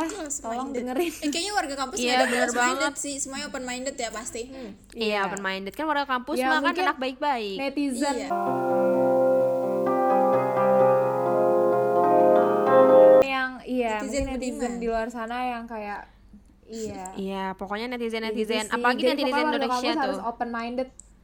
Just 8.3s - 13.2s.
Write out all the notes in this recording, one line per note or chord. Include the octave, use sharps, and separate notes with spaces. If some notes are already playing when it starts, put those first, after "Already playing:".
Already playing: G3 F4
C3
G3
C3
G3
C3
G3
C3 G4
G3 G#4
C3 G#4
G3 G4
C3 G#4
F3
G#3 F4
C3
C3 F4
F3
D#4
G#3
A#3
C3
C3 C4
F3 D#4